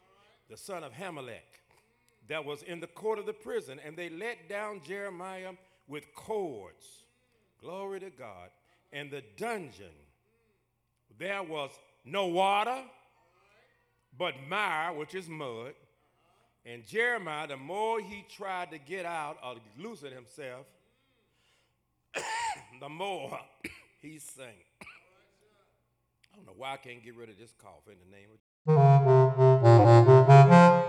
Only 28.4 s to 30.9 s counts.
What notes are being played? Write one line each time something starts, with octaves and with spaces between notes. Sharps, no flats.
D#3
C#3
C3
C3
A#2
G#2
A#2
C3
C#3
F3